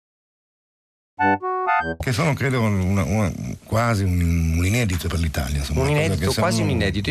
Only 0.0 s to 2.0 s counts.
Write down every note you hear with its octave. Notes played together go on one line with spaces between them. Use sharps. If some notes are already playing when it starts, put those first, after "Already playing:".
G2 F#5 A5
F#4
F5 F#5 A5 D#6
E2 G6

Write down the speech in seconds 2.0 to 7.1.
Che sono credo una, una, quasi un, un, inedito per l'Italia. Insomma, un inedito, quasi un inedito.